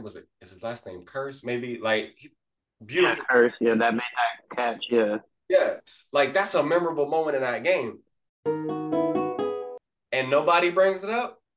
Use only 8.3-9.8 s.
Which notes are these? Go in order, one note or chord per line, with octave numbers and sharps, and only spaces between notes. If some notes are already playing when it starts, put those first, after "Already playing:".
D#3 A#4
F#4
B3 E4
F#4
B3 G#4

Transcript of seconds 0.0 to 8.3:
Was it is his last name Kearse? Maybe like he, beautiful. Yeah, Kearse, yeah, that made that catch, yeah. Yes, like that's a memorable moment in that game,